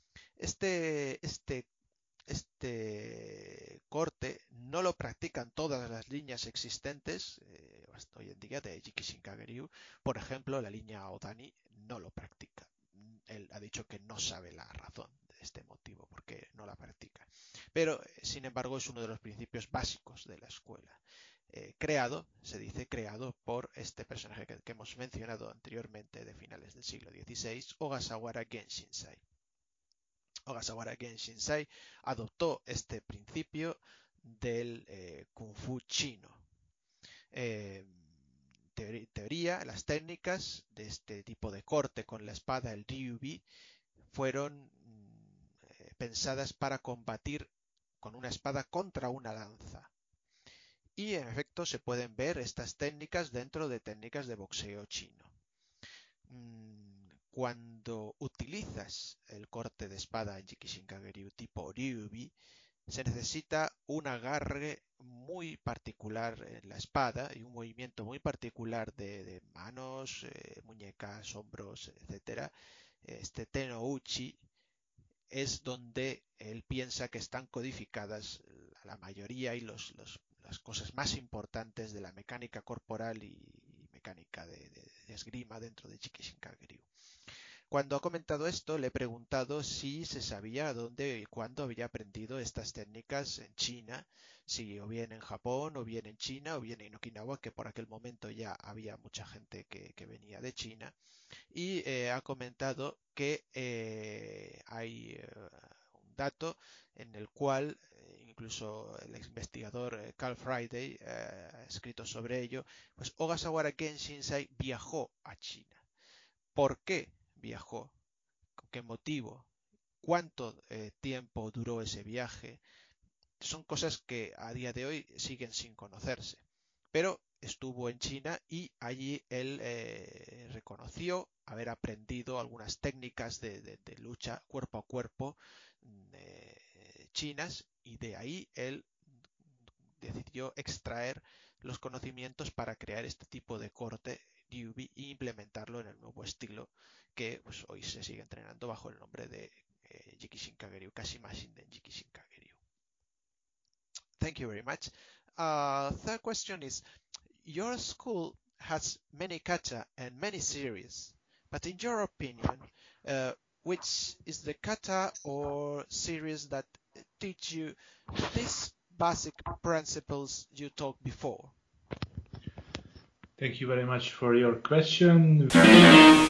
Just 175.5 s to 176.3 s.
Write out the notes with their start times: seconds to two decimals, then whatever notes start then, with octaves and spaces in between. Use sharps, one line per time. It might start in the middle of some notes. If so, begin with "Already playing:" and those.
175.55 E2
175.64 A2
175.73 F3
175.82 E2
175.91 D#3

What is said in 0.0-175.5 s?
Este, este, este corte no lo practican todas las líneas existentes eh, hoy en día de Jikishinkageryu. Por ejemplo, la línea Odani no lo practica él ha dicho que no sabe la razón de este motivo, porque no la practica. Pero, eh, sin embargo, es uno de los principios básicos de la escuela. Eh, creado, se dice creado por este personaje que, hemos mencionado anteriormente de finales del siglo XVI, Ogasawara Genshinsai. Ogasawara Genshinsai adoptó este principio del eh, Kung Fu chino teoría, las técnicas de este tipo de corte con la espada, el Ryubi, fueron eh, pensadas para combatir con una espada contra una lanza. Y en efecto se pueden ver estas técnicas dentro de técnicas de boxeo chino. Mm, cuando utilizas el corte de espada en Jikishinkageryu tipo Ryubi, se necesita un agarre muy particular en la espada y un movimiento muy particular de, manos, eh, muñecas, hombros, etcétera. Este Tenouchi es donde él piensa que están codificadas la mayoría y los, las cosas más importantes de la mecánica corporal y, mecánica de, esgrima dentro de Jikishinkageryu. Cuando ha comentado esto, le he preguntado si se sabía dónde y cuándo había aprendido estas técnicas en China, si o bien en Japón, o bien en China, o bien en Okinawa, que por aquel momento ya había mucha gente que, venía de China, y eh, ha comentado que eh, hay eh, un dato en el cual incluso el investigador Carl Friday ha escrito sobre ello, pues Ogasawara Genshinsai viajó a China. ¿Por qué? Viajó, con qué motivo, cuánto eh, tiempo duró ese viaje. Son cosas que a día de hoy siguen sin conocerse. Pero estuvo en China y allí él eh, reconoció haber aprendido algunas técnicas de, lucha cuerpo a cuerpo mm, eh, chinas y de ahí él decidió extraer los conocimientos para crear este tipo de corte e implementarlo en el nuevo estilo que pues, hoy se sigue entrenando bajo el nombre de eh, Jikishin Kageryu, Kashimashinden Jikishin Kageryu. Thank you very much. Uh, third question is, your school has many kata and many series, but in your opinion, uh, which is the kata or series that teach you these basic principles you talked before? Thank you very much for your question.